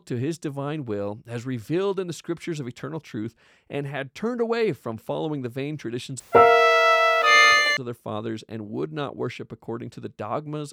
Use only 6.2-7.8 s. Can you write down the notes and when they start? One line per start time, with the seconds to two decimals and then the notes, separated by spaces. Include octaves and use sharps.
6.35 A#4 E5 F5 E6
7.24 D5 D#6 C7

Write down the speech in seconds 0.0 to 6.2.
to his divine will, as revealed in the scriptures of eternal truth, and had turned away from following the vain traditions